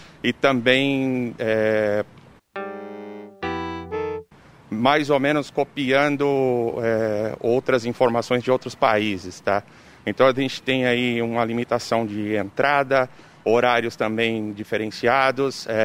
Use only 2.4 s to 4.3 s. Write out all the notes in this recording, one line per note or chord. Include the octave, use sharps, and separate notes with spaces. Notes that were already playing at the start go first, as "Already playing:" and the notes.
G#2 G3
F2 B3 E4 G4
D#3 A4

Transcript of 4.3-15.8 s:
mais ou menos copiando é, outras informações de outros países, tá? Então a gente tem aí uma limitação de entrada, horários também diferenciados,